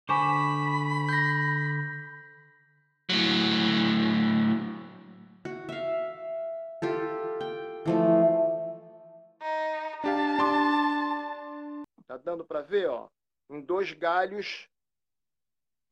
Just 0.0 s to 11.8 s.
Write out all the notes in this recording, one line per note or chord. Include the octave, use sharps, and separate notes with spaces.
D3 C5 G#5 A5 B5 C#6 D6
G6 A#6
A2 F#3
F#4
E5 F5
F4 G4 A4
G5
E3 F3 A3
D#4
D4 G4 F5 A5
D4 C6 D6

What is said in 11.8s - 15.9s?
tá dando para ver, ó, em dois galhos.